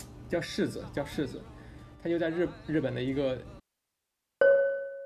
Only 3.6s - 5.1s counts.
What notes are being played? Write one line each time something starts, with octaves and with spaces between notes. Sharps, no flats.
C#5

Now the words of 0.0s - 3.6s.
叫世子叫世子，她就在日日本的一个